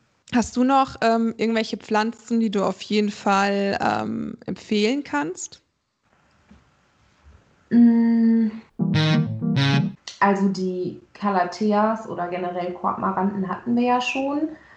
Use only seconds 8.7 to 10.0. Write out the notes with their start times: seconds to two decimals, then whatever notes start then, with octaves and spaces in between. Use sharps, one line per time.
8.79 E3 G3 A#3
8.95 A2 D#3
9.10 E3 G3 A#3
9.26 A2
9.41 E3 G3 A#3
9.57 A2 C#3
9.72 E3 G3 A#3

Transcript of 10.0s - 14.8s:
also die Calatheas oder generell Korkmaranten hatten wir ja schon.